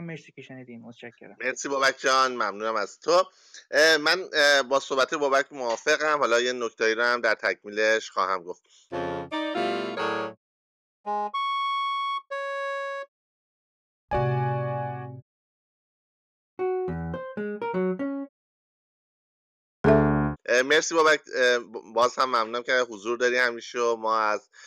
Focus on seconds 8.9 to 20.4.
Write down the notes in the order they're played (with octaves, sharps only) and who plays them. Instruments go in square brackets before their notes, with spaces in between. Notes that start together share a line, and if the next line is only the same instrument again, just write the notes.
[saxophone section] F2 C#3 F3
D#4 D5
B2 G3 A3 E4 F4
A2 F#3 G#4 A#4 C#5 D5
[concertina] G#3
C#6
C#5
[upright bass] A2 C3 [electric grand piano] F#4 D5 G#5
[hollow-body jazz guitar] F#4
E2
C5
G#3
A#4
F#3
C#4
[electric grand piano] D2 D4 [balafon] G#4 A4 E5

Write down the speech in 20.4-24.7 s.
مرسی بابک. باز هم ممنونم که حضور داری همیشه و ما از